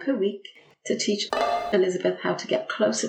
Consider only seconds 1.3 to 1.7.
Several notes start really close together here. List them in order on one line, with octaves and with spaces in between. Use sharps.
D5 E5 F5